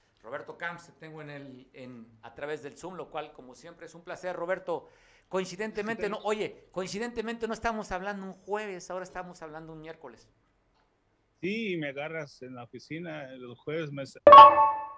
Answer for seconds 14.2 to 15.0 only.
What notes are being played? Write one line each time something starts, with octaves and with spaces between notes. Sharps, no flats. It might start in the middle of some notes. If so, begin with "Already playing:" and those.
D5
C#6
A5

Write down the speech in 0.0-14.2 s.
Roberto Camps, tengo en el, en, a través del Zoom, lo cual, como siempre, es un placer. Roberto, coincidentemente, no, oye, coincidentemente no estamos hablando un jueves, ahora estamos hablando un miércoles. Sí, me agarras en la oficina, los jueves me,